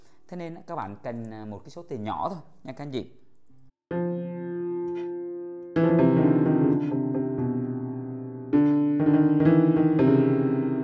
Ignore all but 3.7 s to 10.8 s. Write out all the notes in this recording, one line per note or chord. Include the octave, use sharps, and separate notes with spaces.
F3
E3
F3
E3
C3
D#3
D3
D#3
C#3
D3
C3
C3
B2
D3
D#3
D3
D#3
D#3
E3
D#3
C3
C#3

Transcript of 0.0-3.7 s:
Thế nên các bạn cần à, một cái số tiền nhỏ thôi nha các anh chị.